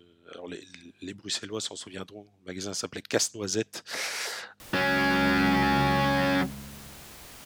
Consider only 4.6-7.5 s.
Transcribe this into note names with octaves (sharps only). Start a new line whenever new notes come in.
C#2 F#3 C#4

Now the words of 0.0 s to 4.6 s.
alors les, les Bruxellois s'en souviendront, le magasin s'appelait Casse-Noisette,